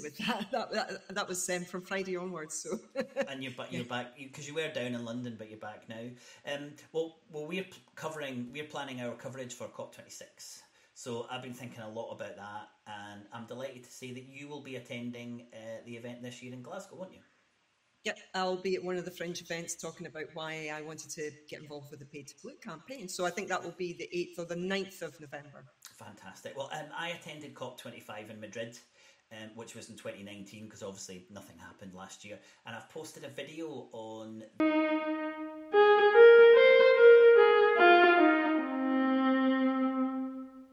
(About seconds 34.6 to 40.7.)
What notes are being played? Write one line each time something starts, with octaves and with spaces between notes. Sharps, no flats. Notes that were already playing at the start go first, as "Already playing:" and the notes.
Already playing: D#4
G#4
A#4
C5
A#4
G#4
F4
D#4
C4